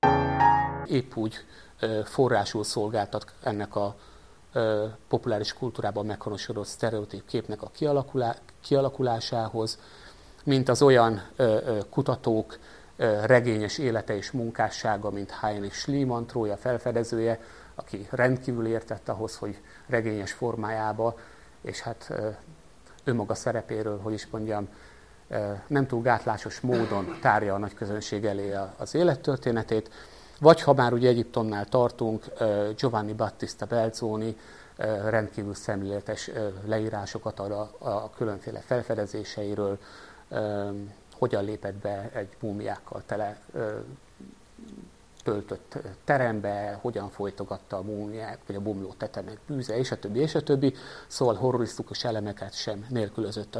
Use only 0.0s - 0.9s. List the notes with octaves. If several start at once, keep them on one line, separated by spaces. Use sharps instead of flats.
E2 C#3 E3 G5 A5
G#5 A#5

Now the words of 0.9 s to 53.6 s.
épp úgy forrásul szolgáltat ennek a populáris kultúrában meghonosodott sztereotíp képnek a kialakulásához, mint az olyan kutatók regényes élete és munkássága, mint Heinrich Schliemann, Trója felfedezője, aki rendkívül értett ahhoz, hogy regényes formájába, és hát önmaga szerepéről, hogy is mondjam, nem túl gátlásos módon tárja a nagy közönség elé az élettörténetét. Vagy ha már ugye Egyiptomnál tartunk, Giovanni Battista Belzoni rendkívül szemléletes leírásokat ad a, a különféle felfedezéseiről, hogyan lépett be egy múmiákkal tele töltött terembe, hogyan folytogatta a múmiák, vagy a bomló tetemek bűze, és a többi, és a többi. Szóval horrorisztikus elemeket sem nélkülözött a